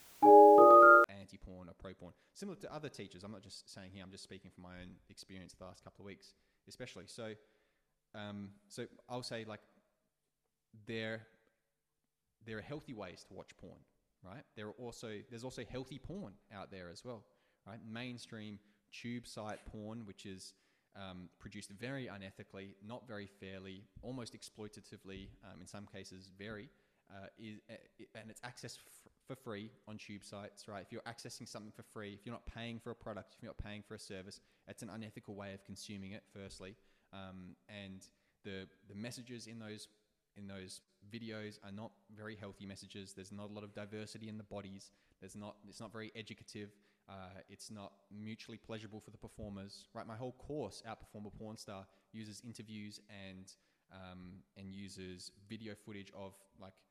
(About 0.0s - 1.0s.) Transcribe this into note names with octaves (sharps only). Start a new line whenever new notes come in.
D#4 G#4 D5 G#5
F4 A#4 D5 D#6
D#6
F6